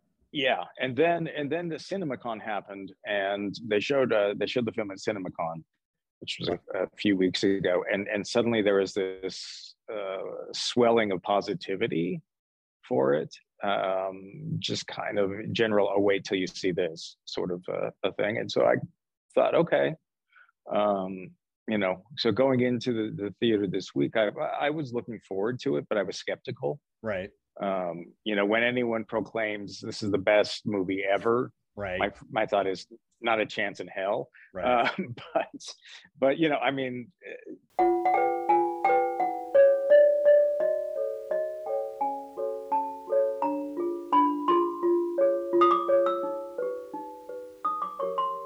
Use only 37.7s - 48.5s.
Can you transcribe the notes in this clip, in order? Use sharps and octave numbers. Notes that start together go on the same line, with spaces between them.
F4 F#5
F#5
G#4 B4 G5
F4 G#5
G#4 B4 G5
E4 F#5
G#4 C#5
E4 D5
G#4 C#5 D5
F#4 D#5
A4 C#5
F#4 D#5
A4 C#5 G5
C#4 G#5
F#4 A4 C#5
C#4 A5
F#4 A4 C#5
D4 A#5
F4 G#4
D4 B5
F4 G#4 C6
F4
G#4 C#5
F4
D#6
D6
G#4 C#5
E6
D#4
G4 B4
D#4
G4 B4
D#4 D#6
D6
G4 A#4 C#5 C#6
C6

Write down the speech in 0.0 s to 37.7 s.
yeah, and then and then the CinemaCon happened, and they showed uh, they showed the film at CinemaCon, which was a, a few weeks ago, and and suddenly there was this uh, swelling of positivity for it. Um, just kind of general, oh wait till you see this sort of uh, a thing, and so I thought, okay, um, you know, so going into the, the theater this week, I, I was looking forward to it, but I was skeptical. Right. Um, you know, when anyone proclaims this is the best movie ever, right. My, my thought is not a chance in hell. Right. Um, but, but, you know, I mean,